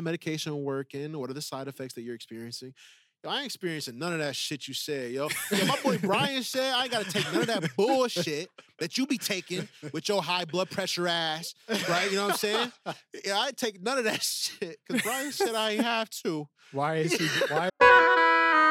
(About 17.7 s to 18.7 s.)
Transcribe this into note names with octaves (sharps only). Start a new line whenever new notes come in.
B4 C#5
F#4
E4
F#4
E4
D#4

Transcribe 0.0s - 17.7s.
medication working? What are the side effects that you're experiencing? Yo, I ain't experiencing none of that shit you said, yo. yo my boy Bryan said I ain't gotta take none of that bullshit that you be taking with your high blood pressure ass, right? You know what I'm saying? Yeah, I take none of that shit because Bryan said I ain't have to. Why is he? Why